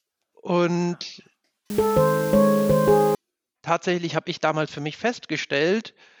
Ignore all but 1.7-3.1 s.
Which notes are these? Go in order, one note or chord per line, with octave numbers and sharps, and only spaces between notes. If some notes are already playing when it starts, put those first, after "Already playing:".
Already playing: G#3
A4
D#3 C5
G#3 C#5
D#3 C5
G#4